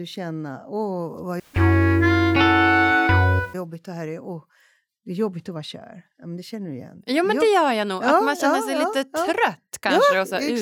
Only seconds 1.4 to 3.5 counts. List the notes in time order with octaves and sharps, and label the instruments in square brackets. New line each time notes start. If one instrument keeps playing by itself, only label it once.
[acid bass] F#2 [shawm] C#4 [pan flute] E4
[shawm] F4
[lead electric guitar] C#4 A4 [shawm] F#5
[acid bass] F#2 [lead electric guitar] B4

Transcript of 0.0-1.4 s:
du känna, åh vad